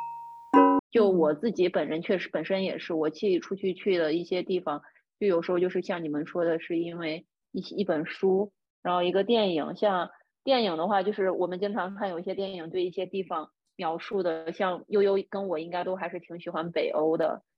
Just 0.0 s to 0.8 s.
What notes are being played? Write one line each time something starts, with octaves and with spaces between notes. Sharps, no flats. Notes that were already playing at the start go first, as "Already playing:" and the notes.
Already playing: A#5
C#4 F#4 A#4 C#5 B5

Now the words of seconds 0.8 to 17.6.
就我自己本人确实本身也是，我去出去去的一些地方，就有时候就是像你们说的，是因为一一本书，然后一个电影。像电影的话，就是我们经常看有一些电影对一些地方描述的，像悠悠跟我应该都还是挺喜欢北欧的。